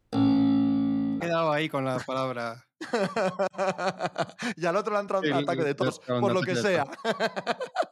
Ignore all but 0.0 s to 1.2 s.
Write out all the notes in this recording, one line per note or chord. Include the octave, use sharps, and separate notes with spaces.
A1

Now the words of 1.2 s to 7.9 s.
quedado ahí con la palabra. y al otro le ha entrado un ataque de tos, por lo que sea.